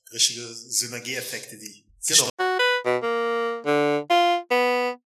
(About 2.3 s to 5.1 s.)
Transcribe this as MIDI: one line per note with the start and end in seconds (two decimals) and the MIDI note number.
2.39 2.55 66
2.59 2.77 71
2.85 2.97 47
3.02 3.58 58
3.66 3.98 50
4.10 4.36 65
4.51 4.89 59